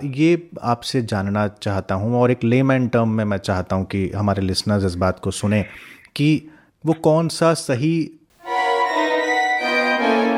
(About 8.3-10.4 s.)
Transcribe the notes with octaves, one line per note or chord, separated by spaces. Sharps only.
F4 A#4 C#5 F#5 B5
D#4 A#4 B4 E5 A#6
F#5 B6
B3 C4 F4 D#5 G6 D7
A#3 C#4 E4 A4 C#5 G#5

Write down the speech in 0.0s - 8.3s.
ये आपसे जानना चाहता हूँ और एक लेमैन टर्म में मैं चाहता हूँ कि हमारे लिसनर्स इस बात को सुने कि वो कौन सा सही